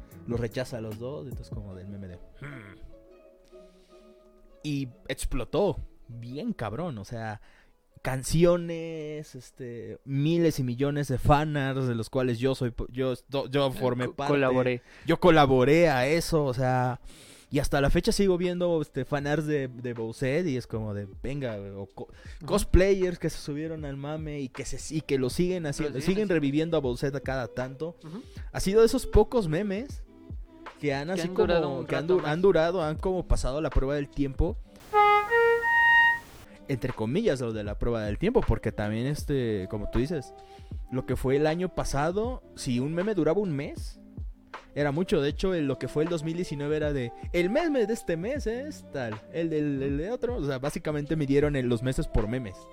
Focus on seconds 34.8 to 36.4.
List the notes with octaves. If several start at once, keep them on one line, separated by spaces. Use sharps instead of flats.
G#4
A#4
A#5